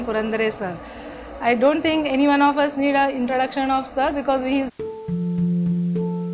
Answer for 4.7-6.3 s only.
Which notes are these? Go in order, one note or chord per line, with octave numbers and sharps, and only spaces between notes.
A4
F3
F3
F3
A4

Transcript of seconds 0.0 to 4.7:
Purandare sir. I don't think any one of us need an introduction of sir because he is